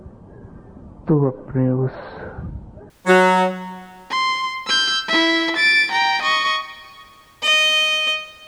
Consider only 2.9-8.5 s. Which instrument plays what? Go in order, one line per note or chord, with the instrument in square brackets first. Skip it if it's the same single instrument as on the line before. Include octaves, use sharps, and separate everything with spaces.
[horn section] F#3
[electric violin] C6
E6 G6
E4 E5
A6 D7
G5 A#5
D#5 C#6
[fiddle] D#5